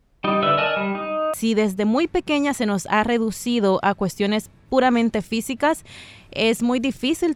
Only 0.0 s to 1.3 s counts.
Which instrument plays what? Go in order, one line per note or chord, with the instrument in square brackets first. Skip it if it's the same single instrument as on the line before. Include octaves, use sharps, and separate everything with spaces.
[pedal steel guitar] G3 D#4
D3 B4 D5 E5 E6
A#4 D5 D#5 G#5 A5
G3
D#4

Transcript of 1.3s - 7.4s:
si desde muy pequeña se nos ha reducido a cuestiones puramente físicas, es muy difícil